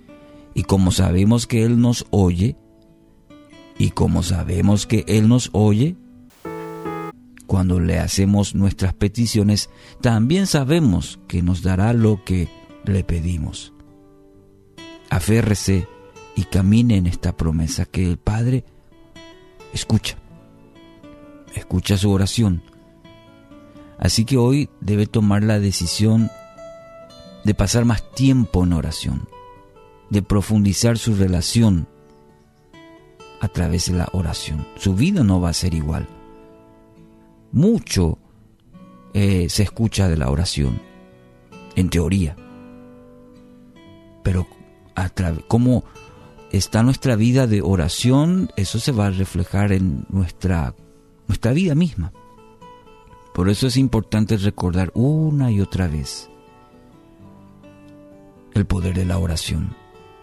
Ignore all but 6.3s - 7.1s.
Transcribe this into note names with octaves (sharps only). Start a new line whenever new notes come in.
E3 A4
E3 G#4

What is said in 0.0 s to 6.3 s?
Y como sabemos que Él nos oye, y como sabemos que Él nos oye,